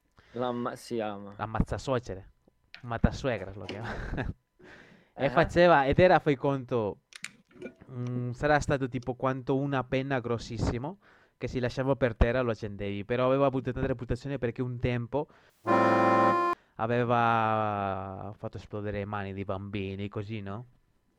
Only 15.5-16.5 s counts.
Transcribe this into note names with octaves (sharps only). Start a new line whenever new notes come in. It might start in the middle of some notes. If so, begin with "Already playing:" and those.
A2 G3 C4 F4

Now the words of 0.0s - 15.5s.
la ma- si ama. ammazza-suocere, Matasuegras lo chiama. E Eh. faceva, ed era, fai conto, mm, sarà stato tipo quanto una penna grossissimo, che si lasciava per terra lo accendevi, però aveva avuto tanta reputazione perché un tempo